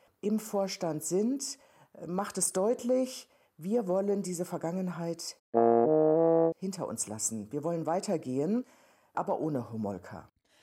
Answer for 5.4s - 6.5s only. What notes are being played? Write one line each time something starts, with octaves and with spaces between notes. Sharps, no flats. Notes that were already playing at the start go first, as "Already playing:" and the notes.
A#2
D#3
E3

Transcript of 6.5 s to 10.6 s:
hinter uns lassen. Wir wollen weitergehen, aber ohne Homolka.